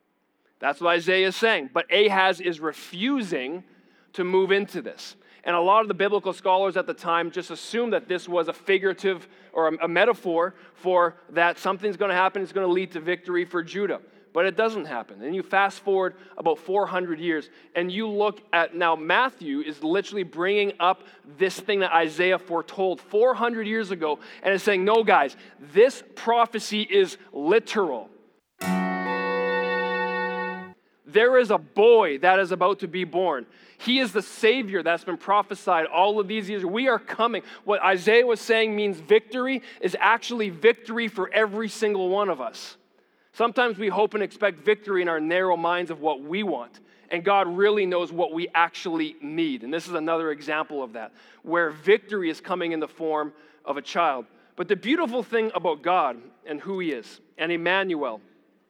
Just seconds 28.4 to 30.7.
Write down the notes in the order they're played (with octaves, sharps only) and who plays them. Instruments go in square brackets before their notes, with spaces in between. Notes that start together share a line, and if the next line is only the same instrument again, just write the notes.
[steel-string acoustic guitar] F#2 F3 [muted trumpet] F#4 [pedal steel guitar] E5 F#5 G5
[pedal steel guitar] B4 C#6 [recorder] A5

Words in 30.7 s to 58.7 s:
There is a boy that is about to be born. He is the Savior that's been prophesied all of these years. We are coming. What Isaiah was saying means victory is actually victory for every single one of us. Sometimes we hope and expect victory in our narrow minds of what we want, and God really knows what we actually need. And this is another example of that, where victory is coming in the form of a child. But the beautiful thing about God and who He is, and Emmanuel,